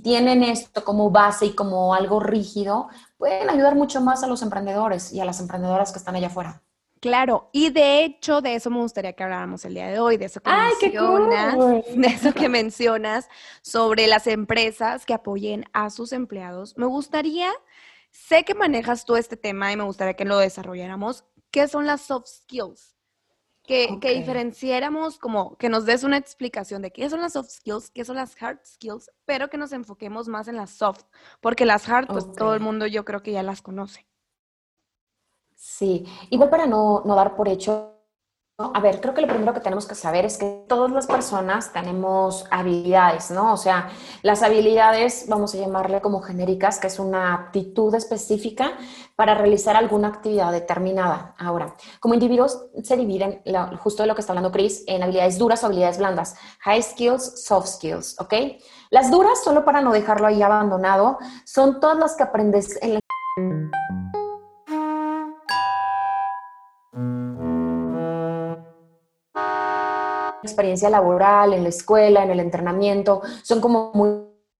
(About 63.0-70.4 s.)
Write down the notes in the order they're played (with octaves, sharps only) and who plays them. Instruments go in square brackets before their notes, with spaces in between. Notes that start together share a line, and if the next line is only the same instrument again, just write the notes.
[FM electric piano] C6
F#3
D#3
G5
F#2
G#4
[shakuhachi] D#4
[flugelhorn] G5 [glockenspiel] B5 G#6
[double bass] B2
E2
E3
[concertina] D#4 F#4 G#4